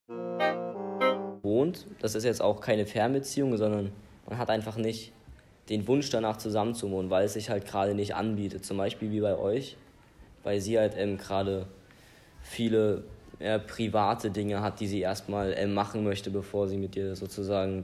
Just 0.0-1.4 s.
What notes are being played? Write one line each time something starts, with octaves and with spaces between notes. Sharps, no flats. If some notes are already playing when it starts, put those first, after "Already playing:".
A#2 F3
D#4 G4
G#2 G3
C4 D#4